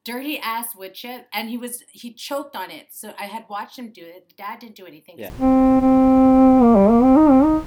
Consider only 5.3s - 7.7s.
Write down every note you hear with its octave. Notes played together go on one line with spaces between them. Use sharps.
C4
C4
A#3
G3
A#3
C4
D#4
C4
D#4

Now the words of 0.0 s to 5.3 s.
dirty ass wood chip, and he was he choked on it. So I had watched him do it. The dad didn't do anything because Yeah.